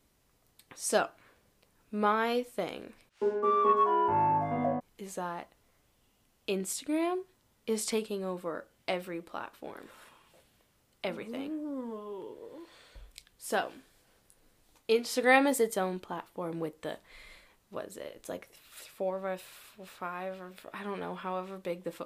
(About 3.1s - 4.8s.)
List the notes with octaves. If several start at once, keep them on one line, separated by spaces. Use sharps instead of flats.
G#3
G#3 D6
G#3 C#6
C#6
F4 B5
G#1 A5
G#1
F5
B3
C#5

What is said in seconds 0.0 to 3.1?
So, my thing